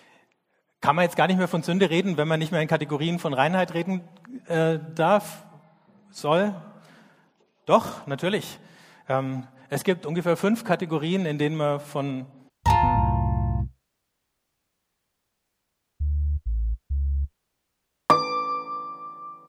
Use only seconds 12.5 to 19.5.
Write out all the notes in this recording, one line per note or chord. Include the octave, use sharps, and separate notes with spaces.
D2 G#2 G#3 F4 A5 A#5
D1 G1 B3
C2 F#2 A2
D2
A1
C#2
D6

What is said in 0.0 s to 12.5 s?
kann man jetzt gar nicht mehr von Sünde reden, wenn man nicht mehr in Kategorien von Reinheit reden äh, darf, soll? Doch, natürlich. Ähm, es gibt ungefähr fünf Kategorien, in denen man von